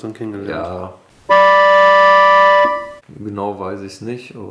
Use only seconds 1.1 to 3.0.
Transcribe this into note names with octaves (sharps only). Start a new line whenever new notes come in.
D5 B5